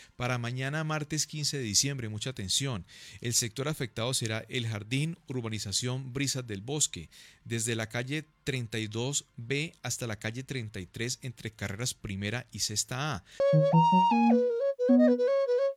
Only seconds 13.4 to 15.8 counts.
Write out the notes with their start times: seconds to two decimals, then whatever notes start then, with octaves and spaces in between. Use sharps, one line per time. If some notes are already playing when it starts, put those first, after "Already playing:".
Already playing: C#5
13.53 D#3
13.72 E3 A#5
13.92 F#3
14.11 A#3 G#5
14.30 B4
14.50 A#4
14.60 C#5
14.78 B4
14.88 B3 C#5
14.98 D#5
15.08 B4
15.18 B4
15.27 C#5
15.47 B4
15.58 C#5